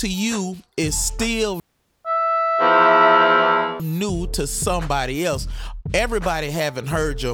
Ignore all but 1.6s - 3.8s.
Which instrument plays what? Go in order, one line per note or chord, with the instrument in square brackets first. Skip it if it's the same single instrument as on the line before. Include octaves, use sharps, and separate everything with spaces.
[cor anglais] E5
[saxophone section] E2 F3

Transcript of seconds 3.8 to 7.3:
new to somebody else. Everybody haven't heard your